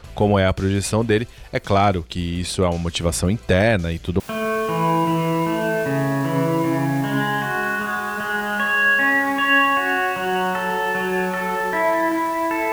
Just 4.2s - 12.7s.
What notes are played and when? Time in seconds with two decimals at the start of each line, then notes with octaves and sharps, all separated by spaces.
4.29 A3
4.69 E3
5.07 E3
5.46 A3
5.86 C#3
6.24 E3
6.64 C#3
7.04 G#3
7.42 F#4
7.81 G#3
8.20 G#3
8.60 C#5
8.99 C#4
9.38 C#5
9.77 F#4
10.16 F#3
10.55 A4
10.95 F#3
11.34 A4
11.73 E4
12.12 E4
12.51 A4